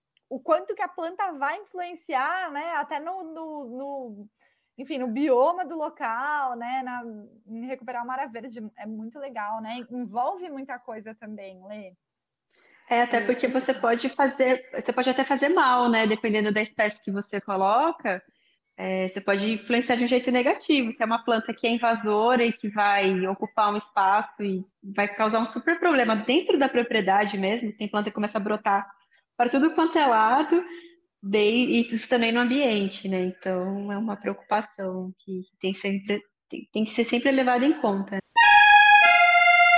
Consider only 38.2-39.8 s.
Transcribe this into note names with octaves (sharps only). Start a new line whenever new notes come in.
A#5
G#5
F5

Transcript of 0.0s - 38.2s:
o quanto que a planta vai influenciar, né? Até no, no, no enfim, no bioma do local, né? Na, em recuperar uma área verde é muito legal, né? Envolve muita coisa também, Lê. É, até porque você pode fazer, você pode até fazer mal, né? Dependendo da espécie que você coloca, é, você pode influenciar de um jeito negativo. Se é uma planta que é invasora e que vai ocupar um espaço e vai causar um super problema dentro da propriedade mesmo, tem planta que começa a brotar para tudo quanto é lado, e isso também no ambiente, né? Então é uma preocupação que tem sempre tem, tem que ser sempre levado em conta,